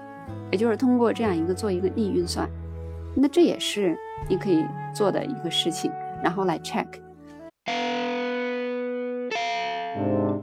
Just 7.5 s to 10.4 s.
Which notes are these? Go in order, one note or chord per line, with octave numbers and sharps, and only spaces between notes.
B3 F5
A4 F5
G#2 C3 D4